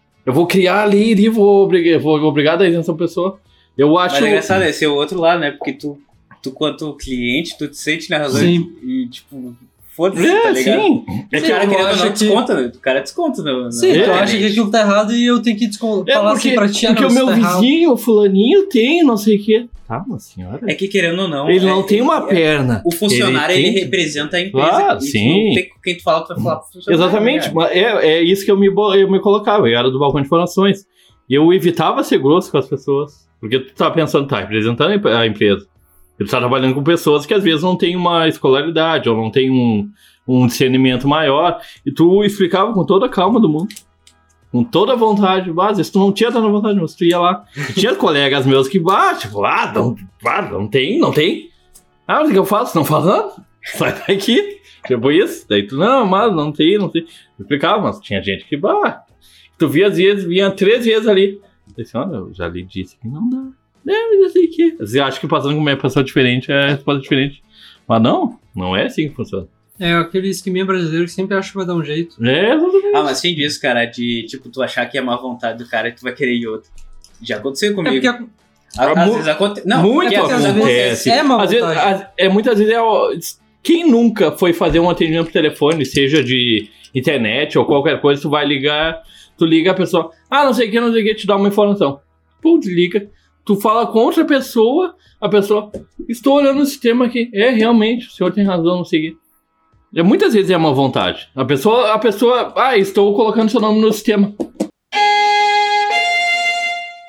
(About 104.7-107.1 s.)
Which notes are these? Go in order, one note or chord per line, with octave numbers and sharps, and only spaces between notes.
G#4
F5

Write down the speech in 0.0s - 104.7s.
Eu vou criar ali e vou obrigar, vou obrigar a isenção pessoa. Eu acho. Mas é engraçado esse é o outro lado, né? Porque tu, tu quanto cliente, tu te sente na razão Sim. e, tipo, foda-se, É, tá ligado? sim. É Sim, que o cara querendo não que- desconta, né? O cara desconta no, no sim, É, tu na acha que aquilo tá errado e eu tenho que descon- É falar porque, assim pra ti, ah, porque não, o meu tá errado. vizinho, o fulaninho, tem não sei o quê. Tá, mas senhora. É que querendo ou não. ele não é- tem uma é- perna. O funcionário, ele, tem- representa a empresa. Ah, e tu sim. não tem com quem tu fala, tu vai falar pro funcionário. Exatamente, né? mas é, é isso que eu me, eu me colocava, eu era do balcão de informações. E eu evitava ser grosso com as pessoas. Porque tu tá pensando, tá, representando a empresa. E tu tá trabalhando com pessoas que às vezes não têm uma escolaridade, ou não têm um, um discernimento maior. E tu explicava com toda a calma do mundo. Com toda a vontade, mas se tu não tinha tanta vontade, mas tu ia lá. E tinha colegas meus que, ah, tipo, ah, não, ah, não tem, não tem. Ah, o que eu faço? Não nada. Sai daqui. Tipo isso. Daí tu, não, mas não tem, não tem. Eu explicava, mas tinha gente que, bah, tu via às vezes, vinha três vezes ali. Eu disse, olha, eu já lhe disse que não dá. É, mas eu sei que. Eu acho que passando com uma pessoa diferente é resposta diferente. Mas não, não é assim que funciona. É aquele esqueminha brasileiro que sempre acha que vai dar um jeito. É, exatamente. Ah, mas sim disso, cara, de tipo, tu achar que é má vontade do cara e tu vai querer ir outro. Já aconteceu É comigo. porque A- às mu- vezes acontece. Não, muito acontece. É má Às vezes, é, muitas vezes é. Quem nunca foi fazer um atendimento por telefone, seja de internet ou qualquer coisa, tu vai ligar, tu liga a pessoa, ah, não sei o que, não sei o que, te dá uma informação. Putz, liga. Tu fala com outra pessoa, a pessoa, estou olhando o sistema aqui. É, realmente, o senhor tem razão, não que. É, muitas vezes é má vontade. A pessoa, a pessoa, ah, estou colocando seu nome no sistema.